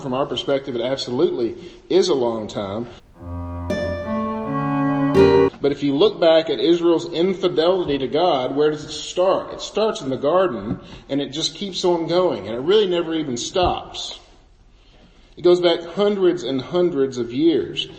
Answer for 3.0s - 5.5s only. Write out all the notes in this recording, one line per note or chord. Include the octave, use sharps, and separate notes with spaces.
F2
D5
A3
D3 C#4
G4 A#4 B4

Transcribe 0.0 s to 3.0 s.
From our perspective, it absolutely is a long time.